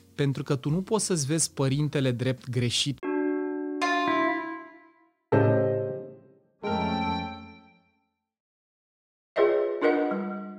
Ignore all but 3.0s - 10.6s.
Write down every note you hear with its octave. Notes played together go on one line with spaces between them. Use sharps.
D4 F#4
F4
E4
A2 C#3 G4 A4 C5 D#5
F2 G#3 A3 C#4 A4 A#4 G5
F4 G#4 B4 C#5 D#5 E5
D4 F4 A#4 B4 D#5 F#5
G3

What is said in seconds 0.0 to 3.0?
pentru că tu nu poți să-ți vezi părintele drept greșit